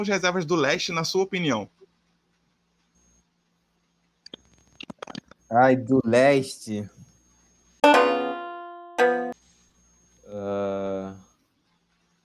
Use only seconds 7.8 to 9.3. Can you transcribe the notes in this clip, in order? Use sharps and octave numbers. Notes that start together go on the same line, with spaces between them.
D4
C#3 F#3 B3 F4
F3 B3